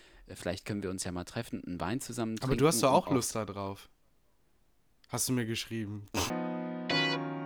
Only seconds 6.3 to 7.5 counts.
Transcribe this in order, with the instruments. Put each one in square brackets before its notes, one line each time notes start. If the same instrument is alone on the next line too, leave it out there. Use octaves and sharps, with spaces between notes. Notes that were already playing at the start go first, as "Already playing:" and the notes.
Already playing: [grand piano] F3 B3 D#4
[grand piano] D#3 F#3 C#4 F4 [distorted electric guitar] B4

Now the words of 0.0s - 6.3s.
vielleicht können wir uns ja mal treffen, einen Wein zusammen trinken. Aber du hast doch auch Lust da drauf. Hast du mir geschrieben.